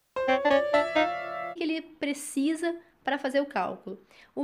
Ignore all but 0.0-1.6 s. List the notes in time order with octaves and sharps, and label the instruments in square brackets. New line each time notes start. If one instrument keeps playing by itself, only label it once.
[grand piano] C5
[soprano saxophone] C4 [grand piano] C#5
[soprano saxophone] D4
[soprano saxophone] C#4 [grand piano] D5
[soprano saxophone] D4 [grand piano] E5
[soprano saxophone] D#4 [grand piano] F5